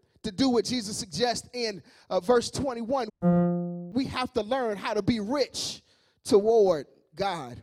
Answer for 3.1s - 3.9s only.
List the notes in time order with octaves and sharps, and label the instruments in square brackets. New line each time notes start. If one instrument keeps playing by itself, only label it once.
[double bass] F3